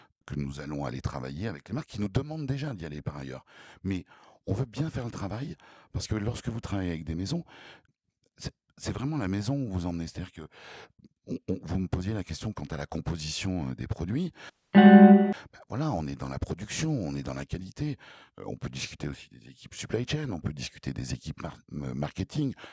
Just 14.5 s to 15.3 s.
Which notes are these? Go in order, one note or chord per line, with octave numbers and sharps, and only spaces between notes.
G3 G#3 F#4 F#5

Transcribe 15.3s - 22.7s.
Ben voilà, on est dans la production, on est dans la qualité. Euh, on peut discuter aussi des équipes supply chain, on peut discuter des équipes marketing